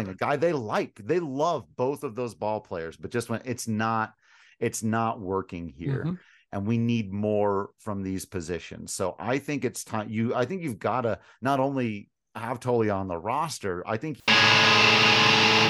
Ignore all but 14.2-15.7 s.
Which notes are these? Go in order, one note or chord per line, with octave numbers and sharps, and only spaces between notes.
A2 G#3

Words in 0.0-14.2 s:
thing, a guy they like, they love both of those ball players, but just when it's not, it's not working here, Mhm. and we need more from these positions. So I think it's time. You, I think you've got to not only have Toglia on the roster, I think